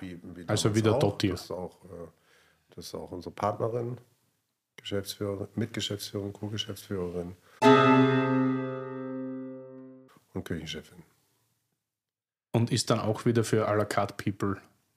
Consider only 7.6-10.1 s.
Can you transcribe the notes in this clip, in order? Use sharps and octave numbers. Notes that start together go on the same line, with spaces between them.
C3 C4 G#4 E5 A5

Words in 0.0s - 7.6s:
wie, wie also wieder auch. Dottir. Das ist auch, äh, das ist auch unsere Partnerin, Geschäftsführerin, Mitgeschäftsführerin, Co-Geschäftsführerin